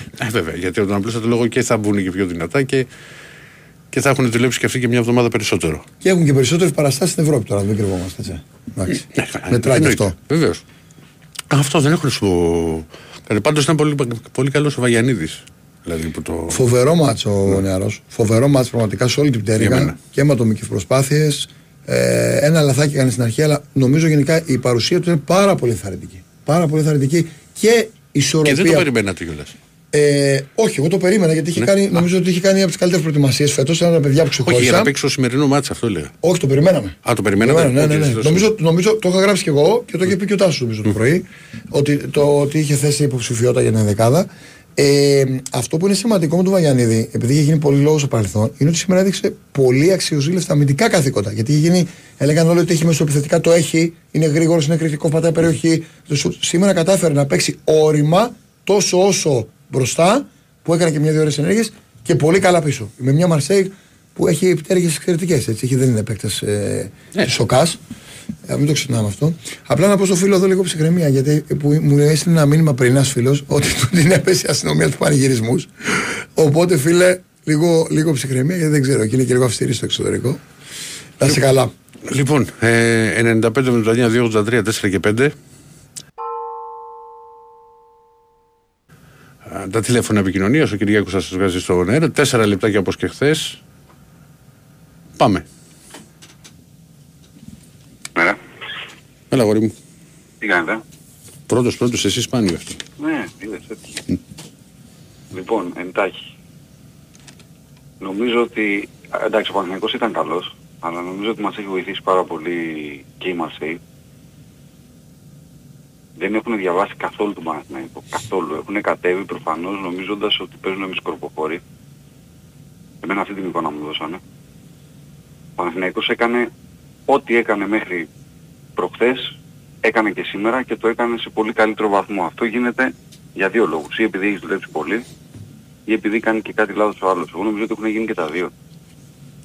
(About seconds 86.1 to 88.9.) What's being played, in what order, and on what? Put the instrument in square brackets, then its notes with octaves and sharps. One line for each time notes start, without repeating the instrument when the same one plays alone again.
[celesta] A#4 G5 A5 C6 C#6 E6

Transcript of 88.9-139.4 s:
τα τηλέφωνα επικοινωνίας. Ο Κυριάκος θα σας βγάζει στο αέρα. Τέσσερα λεπτάκια όπως και χθες. Πάμε. Ναι. Έλα, γόρι μου. Τι κάνετε; Πρώτος, πρώτος, εσύ σπάνιο αυτό. Ναι, είναι έτσι. Λοιπόν, εντάχει. Νομίζω ότι. Εντάξει, ο Παναγενικός ήταν καλός, αλλά νομίζω ότι μας έχει βοηθήσει πάρα πολύ και η Μαρσέη δεν έχουν διαβάσει καθόλου τον Παναθηναϊκό. Καθόλου. Έχουν κατέβει προφανώς νομίζοντας ότι παίζουν εμείς σκορποχώροι. Εμένα αυτή την εικόνα μου δώσανε. Ο Παναθηναϊκός έκανε ό,τι έκανε μέχρι προχθές, έκανε και σήμερα και το έκανε σε πολύ καλύτερο βαθμό. Αυτό γίνεται για δύο λόγους. Ή επειδή έχεις δουλέψει πολύ, ή επειδή κάνει και κάτι λάθος ο άλλος. Εγώ νομίζω ότι έχουν γίνει και τα δύο.